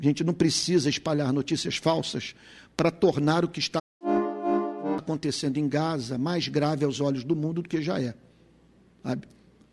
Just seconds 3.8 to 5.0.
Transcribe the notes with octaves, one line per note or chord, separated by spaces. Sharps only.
G#3 D4 F4
G#3 D4 F4
D#3 G3 D4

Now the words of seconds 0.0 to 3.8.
gente não precisa espalhar notícias falsas para tornar o que está